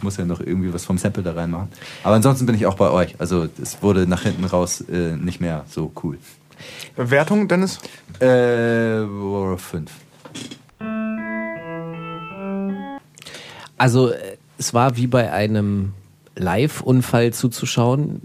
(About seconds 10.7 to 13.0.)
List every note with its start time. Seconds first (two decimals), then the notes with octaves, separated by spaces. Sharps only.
10.81 A3
11.18 E4
11.56 E3
11.94 A4
12.31 G3
12.69 C#4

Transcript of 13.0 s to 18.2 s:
Also es war wie bei einem Live-Unfall zuzuschauen,